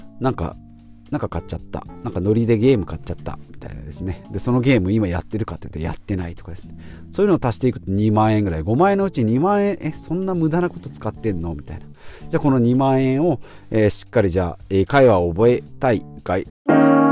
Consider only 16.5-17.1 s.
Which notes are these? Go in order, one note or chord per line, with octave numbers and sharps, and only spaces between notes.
D#3 A#3 C#4 D#4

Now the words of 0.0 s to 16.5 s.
なんかなんか買っちゃった。なんかノリでゲーム買っちゃった。みたいなですね。で、そのゲーム今やってるかって言ってやってないとかですね。そういうのを足していくと2万円ぐらい。5万円のうち2万円、え、そんな無駄なこと使ってんのみたいな。じゃあこの2万円を、えー、しっかりじゃあ英会話を覚えたい外。